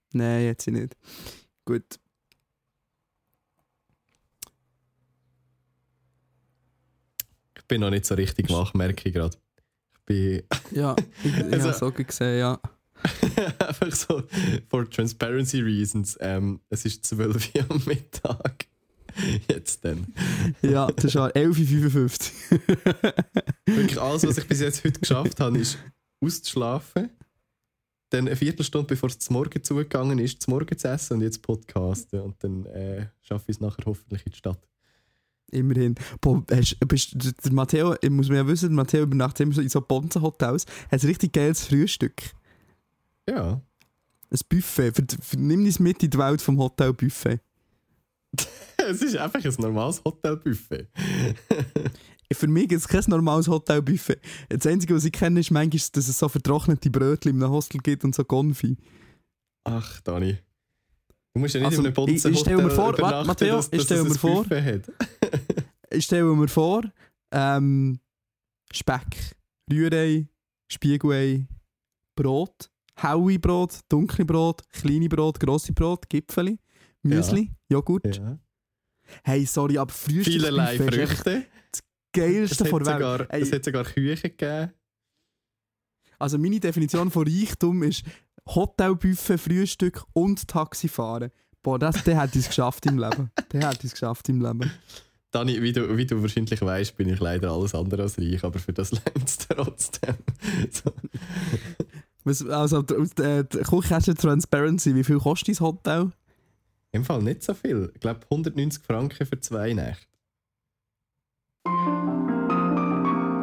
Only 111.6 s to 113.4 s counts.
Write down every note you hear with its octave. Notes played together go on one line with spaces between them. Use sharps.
F3 C6
D4
C3
A#3
F3 D#6
D4
D6
C3
C#6
A#3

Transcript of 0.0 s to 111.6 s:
Nein, jetzt sie nicht. Gut. Ich bin noch nicht so richtig wach, merke ich gerade. Ich bin Ja, ich, ich Also- habe es auch gesehen, ja. einfach so, for transparency reasons, ähm, es ist 12 Uhr am Mittag. Jetzt dann. Ja, das war 11.55 Wirklich alles, was ich bis jetzt heute geschafft habe, ist auszuschlafen. Dann eine Viertelstunde, bevor es zum Morgen zugegangen ist, zum Morgen zu essen und jetzt podcasten. Und dann äh, schaffe ich es nachher hoffentlich in die Stadt. Immerhin. Boah, hast, bist, der der Matteo, ich muss mir ja wissen, der Matteo übernachtet immer so in so Bonzen-Hotels, hat ein richtig geiles Frühstück. Ja. Ein Buffet. Ver, ver, nimm uns mit in die Welt vom Hotel-Buffet. Es ist einfach ein normales Hotelbuffet. Für mich ist es kein normales Hotel-Buffet. Das Einzige, was ich kenne, ist manchmal, dass es so vertrocknete Brötchen in einem Hostel gibt und so Konfi. Ach, Dani. Du musst ja nicht Also, in einem ich- ich stell mir vor- warte, Matteo, dass, ich dass stell es mir vor- Buffet. Ich stelle mir vor, ähm, Speck, Rührei, Spiegelei, Brot, helle Brot, dunkle Brot, kleine Brot, grosse Brot, Gipfeli, Müsli, Joghurt. Ja. Hey, sorry, aber Vielerlei ist echt Früchte. das geilste vor der Welt. es hat sogar Küche gegeben. Also meine Definition von Reichtum ist Hotelbuffet, Frühstück und Taxifahren. Boah, das, der hat es geschafft im Leben. Der hat es geschafft im Leben. Dani, wie du, wie du wahrscheinlich weißt, bin ich leider alles andere als reich, aber für das lernt es trotzdem. so. Was, also, äh, Küche Transparency, wie viel kostet dein Hotel? Im Fall nicht so viel. Ich glaube 190 Franken für zwei Nächte.